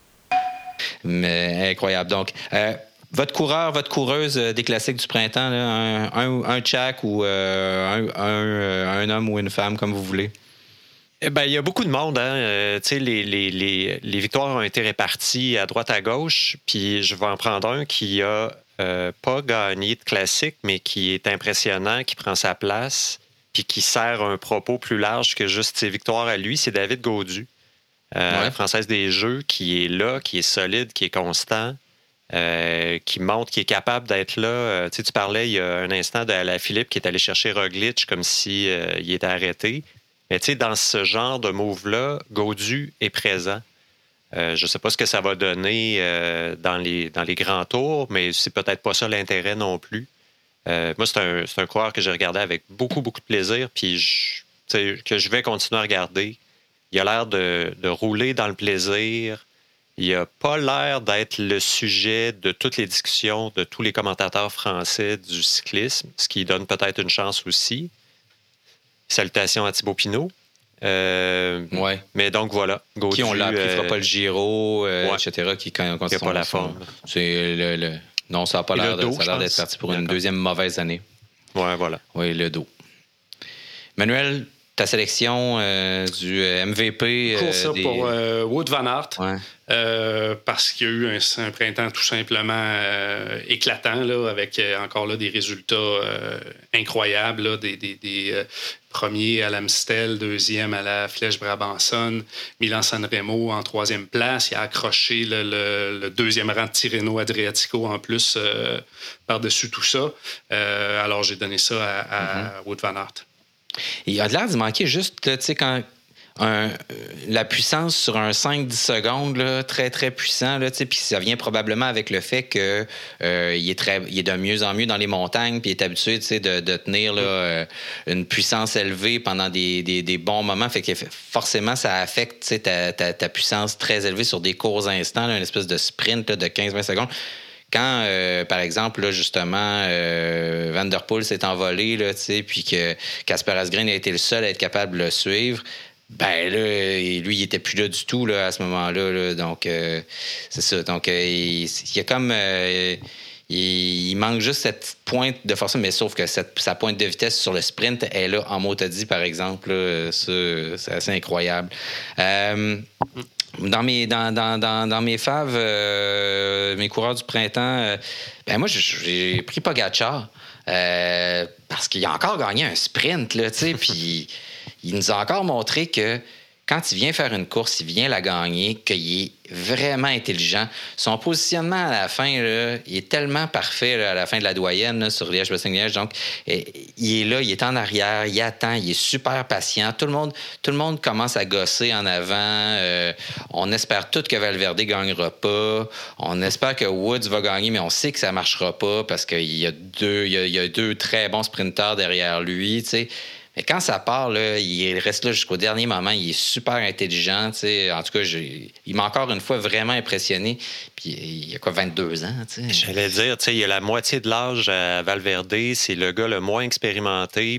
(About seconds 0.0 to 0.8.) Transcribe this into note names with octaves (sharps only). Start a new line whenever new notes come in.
F#5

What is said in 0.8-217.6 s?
Mais incroyable. Donc, euh, votre coureur, votre coureuse euh, des classiques du printemps, un, un, un tchak ou un, un, homme ou une femme, comme vous voulez? Eh ben, il y a beaucoup de monde. Hein? les, les, les, les, victoires ont été réparties à droite à gauche. Puis je vais en prendre un qui a pas gagné de classique, mais qui est impressionnant, qui prend sa place puis qui sert un propos plus large que juste ses victoires à lui, c'est David Gaudu. Française des Jeux, qui est là, qui est solide, qui est constant. qui montre qu'il est capable d'être là. tu, sais, tu parlais il y a un instant de la Philippe qui est allé chercher Roglic comme si il était arrêté. Mais tu sais, dans ce genre de move-là, Gaudu est présent. Euh, je ne sais pas ce que ça va donner euh, dans, les, dans les grands tours, mais c'est peut-être pas ça l'intérêt non plus. Euh, moi, c'est un, un, coureur que j'ai regardé avec beaucoup, beaucoup de plaisir, puis que je vais continuer à regarder. Il a l'air de, de, rouler dans le plaisir. Il n'a pas l'air d'être le sujet de toutes les discussions de tous les commentateurs français du cyclisme, ce qui donne peut-être une chance aussi. Salutations à Thibaut Pinot. Euh, ouais. Mais donc voilà. qui on l'a appris, fera pas le Giro, euh, etc. Qui quand, quand pas la forme. C'est le, non, ça n'a pas l'air d'être parti pour une deuxième mauvaise année. Ouais, voilà. Oui, le dos. Manuel, ta sélection euh, du MVP. Cours ça pour Wood Van Aert. parce qu'il y a eu un, printemps tout simplement éclatant, là, avec encore là, des résultats incroyables, des, des, premier à l'Amstel, deuxième à la Flèche Brabanson, Milan Sanremo en troisième place. Il a accroché le, deuxième rang de Tirreno Adriatico en plus euh, par-dessus tout ça. Euh, alors j'ai donné ça à, à mm-hmm. Wood Van Aert. Il a l'air de manquer juste, tu sais, quand, la puissance sur un 5-10 secondes, très, très puissant. Puis ça vient probablement avec le fait qu'il euh, est, est de mieux en mieux dans les montagnes, puis il est habitué de, tenir euh, une puissance élevée pendant des, bons moments. Fait que forcément, ça affecte ta, puissance très élevée sur des courts instants, là, une espèce de sprint de 15-20 secondes quand, euh, par exemple, justement, euh, s'est envolé, puis que Casper Asgreen a été le seul à être capable de le suivre, ben là, lui, il était plus là du tout là, à ce moment-là. donc, euh, c'est ça. Donc, euh, il, y a comme. Euh, il, manque juste cette pointe de force, mais sauf que sa pointe de vitesse sur le sprint est là en motadie, par exemple. c'est assez incroyable. dans mes, dans, dans, dans mes faves, mes coureurs du printemps, ben moi, j'ai pris Pogacar parce qu'il a encore gagné un sprint, là, tu sais, puis il nous a encore montré que quand il vient faire une course, il vient la gagner, qu'il est vraiment intelligent. Son positionnement à la fin, il est tellement parfait à la fin de la doyenne sur Liège-Bastogne-Liège. Donc, il est là, il est en arrière, il attend, il est super patient. Tout le monde, commence à gosser en avant. Euh, on espère tout que Valverde gagnera pas. On espère que Woods va gagner, mais on sait que ça marchera pas parce qu'il y a deux, il y a, deux très bons sprinteurs derrière lui. Mais quand ça part, là, il reste là jusqu'au dernier moment. Il est super intelligent. En tout cas, il m'a encore une fois vraiment impressionné. Puis il a quoi, 22 ans? J'allais dire, il a la moitié de l'âge à Valverde. C'est le gars le moins expérimenté.